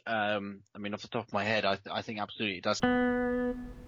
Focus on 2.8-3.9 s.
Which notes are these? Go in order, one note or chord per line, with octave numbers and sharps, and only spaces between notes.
B3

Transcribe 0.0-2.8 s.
Um, I mean, off the top of my head, I, I, think absolutely it does